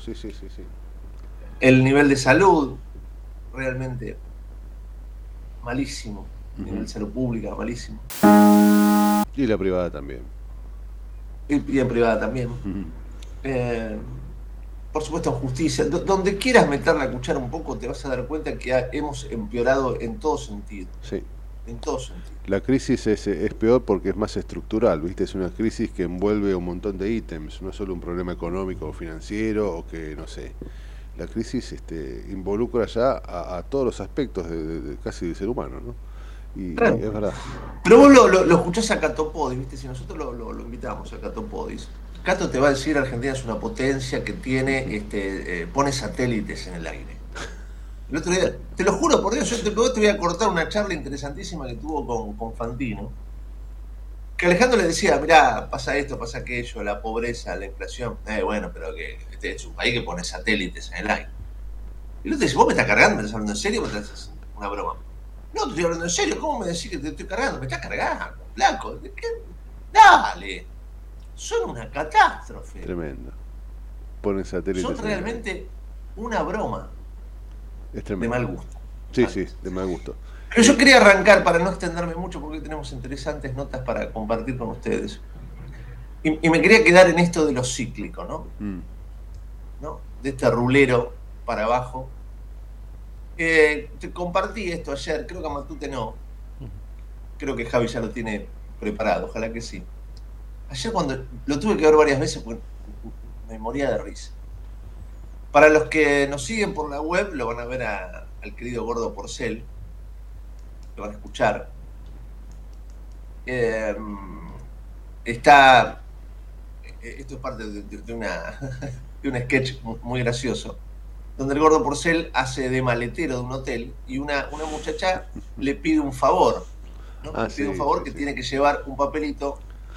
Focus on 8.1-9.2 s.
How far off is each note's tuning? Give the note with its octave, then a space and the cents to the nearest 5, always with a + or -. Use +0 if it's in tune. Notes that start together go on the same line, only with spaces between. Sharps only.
G#3 +0 D#4 +0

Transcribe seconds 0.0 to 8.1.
sí, sí, sí, sí. El nivel de salud, realmente malísimo. El nivel de salud pública, malísimo.